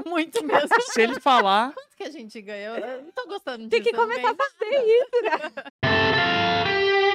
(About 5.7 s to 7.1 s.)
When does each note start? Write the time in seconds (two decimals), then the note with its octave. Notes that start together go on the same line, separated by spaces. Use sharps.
5.83 C3 A4
6.14 A4 F5
6.66 G4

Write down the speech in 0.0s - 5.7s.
Muito mesmo. Se ele falar, Quanto que a gente ganhou? Eu não tô gostando Tem disso. que começar a fazer isso.